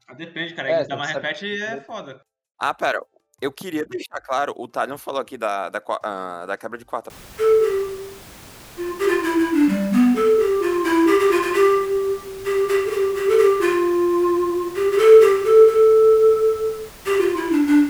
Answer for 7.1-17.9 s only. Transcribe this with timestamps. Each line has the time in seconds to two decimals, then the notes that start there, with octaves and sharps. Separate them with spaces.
7.39 A4
7.62 G4
8.77 F4
8.99 G4
9.08 F4
9.23 E4
9.39 E4
9.53 D4
9.69 G3
9.93 B3
10.16 A4
10.39 G4
10.62 F4
10.84 E4
11.07 G4
11.20 G4
11.31 F4
11.42 F4
11.53 G4
12.46 G4
12.69 G4
12.87 A4
12.91 G4
13.15 G4
13.29 A4
13.38 G4
13.61 F4
14.76 G4
14.92 G4
14.98 A4
15.21 G4
15.45 A4
15.68 A4
17.06 G4
17.21 F4
17.37 E4
17.52 D4
17.67 D4